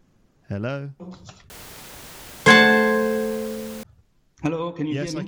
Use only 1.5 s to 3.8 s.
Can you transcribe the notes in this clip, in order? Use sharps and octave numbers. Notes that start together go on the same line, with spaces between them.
A3 C5 F#5 A5 G#6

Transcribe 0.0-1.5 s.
Hello.